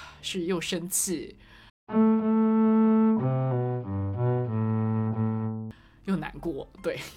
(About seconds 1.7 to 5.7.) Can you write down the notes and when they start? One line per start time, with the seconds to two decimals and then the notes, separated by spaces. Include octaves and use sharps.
1.90 A3
2.22 A3
3.19 C3
3.51 B2
3.84 G2
4.16 B2
4.49 A2
5.14 A2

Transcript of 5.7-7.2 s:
又难过，对，